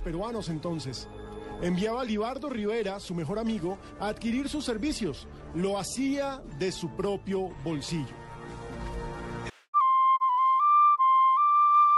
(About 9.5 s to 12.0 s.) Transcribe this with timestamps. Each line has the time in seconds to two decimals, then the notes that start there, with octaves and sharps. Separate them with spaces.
9.74 D6
9.81 C6
10.20 C6
10.29 B5
10.38 C6
10.60 D6
10.99 C6
11.37 D6